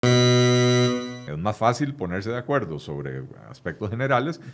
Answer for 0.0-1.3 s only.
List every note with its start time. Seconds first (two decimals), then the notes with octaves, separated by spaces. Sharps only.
0.03 B2 B6